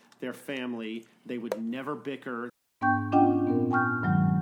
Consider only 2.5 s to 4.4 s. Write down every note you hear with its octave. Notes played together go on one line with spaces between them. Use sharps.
G#2 B3 D4 G5 C#6 G6
C#4 D4 F4 D#5 F#5 G5
A#2 B3 C4 A#4
G5 G#5 C#6 F6 G6
G2 D#3 F#3 G#3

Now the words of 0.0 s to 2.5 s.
their family. They would never bicker.